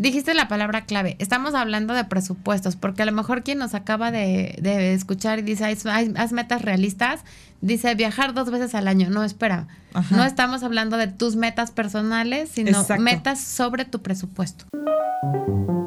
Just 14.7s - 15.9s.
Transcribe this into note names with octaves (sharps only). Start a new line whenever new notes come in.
D4
D#5
F#5
C#3
G4
G2
F3